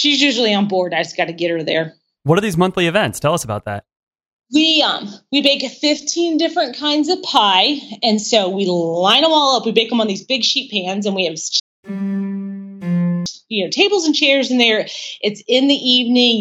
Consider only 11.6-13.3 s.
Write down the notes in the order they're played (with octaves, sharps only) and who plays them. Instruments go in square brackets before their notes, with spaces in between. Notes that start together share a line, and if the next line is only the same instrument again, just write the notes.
[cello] G3
F3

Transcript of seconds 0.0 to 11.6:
She's usually on board. I just got to get her there. What are these monthly events? Tell us about that. We um we bake 15 different kinds of pie, and so we line them all up. We bake them on these big sheet pans, and we have